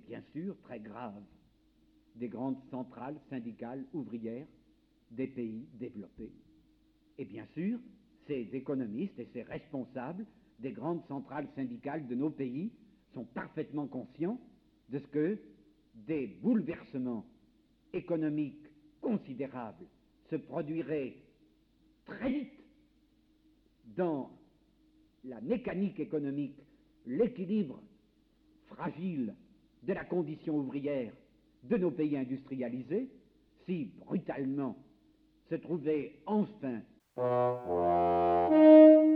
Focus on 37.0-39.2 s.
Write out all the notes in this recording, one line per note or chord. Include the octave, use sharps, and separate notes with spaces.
B2
F2
D#4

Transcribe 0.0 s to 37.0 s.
bien sûr, très graves, des grandes centrales syndicales ouvrières des pays développés. Et bien sûr, ces économistes et ces responsables des grandes centrales syndicales de nos pays sont parfaitement conscients de ce que des bouleversements économiques considérables se produirait très vite dans la mécanique économique, l'équilibre fragile de la condition ouvrière de nos pays industrialisés, si brutalement se trouvait enfin